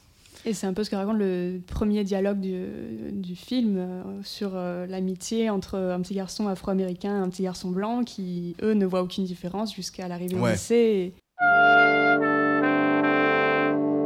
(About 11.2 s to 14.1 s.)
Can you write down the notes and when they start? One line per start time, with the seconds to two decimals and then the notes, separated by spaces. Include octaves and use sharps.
11.40 G2 D3 A3 F5
12.20 A4
12.61 C4
13.01 C4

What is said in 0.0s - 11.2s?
Et c'est un peu ce que raconte le premier dialogue du, du film euh, sur euh, l'amitié entre un petit garçon afro-américain et un petit garçon blanc qui, eux, ne voient aucune différence jusqu'à l'arrivée au lycée.